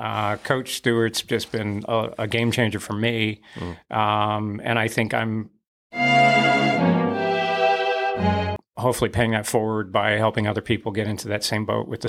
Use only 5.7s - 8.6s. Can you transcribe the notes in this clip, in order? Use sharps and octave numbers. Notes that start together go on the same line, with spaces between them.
C#3 A3 B3 E4 F5
G#2 B2 F3 A#3 C#4
G4 B4 E5
F#2 G#3 D#5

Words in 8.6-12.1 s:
hopefully paying that forward by helping other people get into that same boat with the